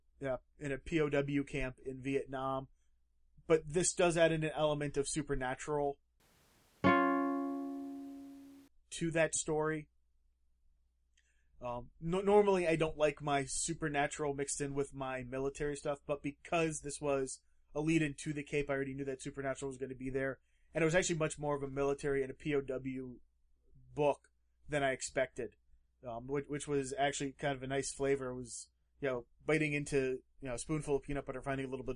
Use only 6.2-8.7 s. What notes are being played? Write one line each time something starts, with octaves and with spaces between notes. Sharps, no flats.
C#4 F4 C#5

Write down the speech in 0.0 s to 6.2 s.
yeah, in a POW camp in Vietnam. But this does add in an element of supernatural